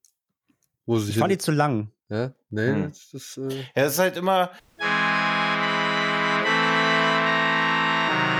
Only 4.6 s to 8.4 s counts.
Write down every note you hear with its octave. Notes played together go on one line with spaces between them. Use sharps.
E3 G#3 C4 G#5
B5
E3 A3 C4 B5
A#5
C3 D#3 F#3